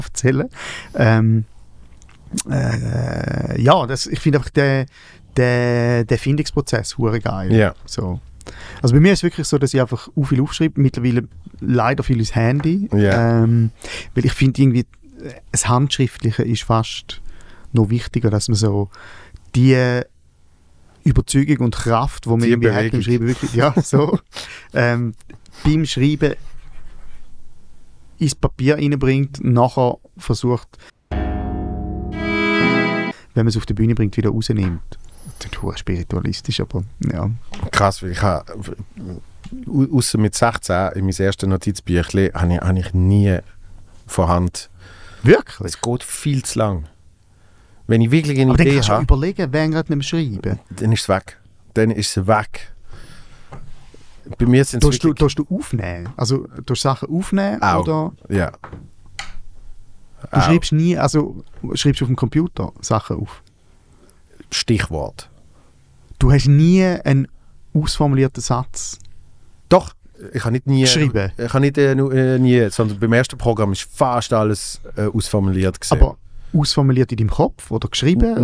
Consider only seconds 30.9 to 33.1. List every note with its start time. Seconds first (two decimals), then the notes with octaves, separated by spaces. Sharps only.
31.11 F1 C2 F2 G#2
32.17 G#3 E4
32.60 B2 F3 A3 C4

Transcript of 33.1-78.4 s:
wenn man es auf die Bühne bringt, wieder rausnimmt. Das ist spiritualistisch, aber ja. Krass, weil ich habe au- ausser mit 16 in meinem ersten Notizbüchlein, habe ich, habe ich nie von Hand. Wirklich? Es geht viel zu lang. Wenn ich wirklich eine Aber dann Idee auch habe, überlegen, wer gerade nicht schreiben. dann ist es weg. Dann ist es weg. Bei mir sind es du, tust du aufnehmen? Also, du Sachen aufnehmen Auch. oder Ja. du Auch. schreibst nie, also schreibst du auf dem Computer Sachen auf? Stichwort. Du hast nie einen ausformulierten Satz. Doch, ich habe nicht nie... Geschrieben? Ich habe nicht äh, äh, nie, sondern beim ersten Programm ist fast alles äh, ausformuliert gewesen. Aber ausformuliert in deinem Kopf oder geschrieben?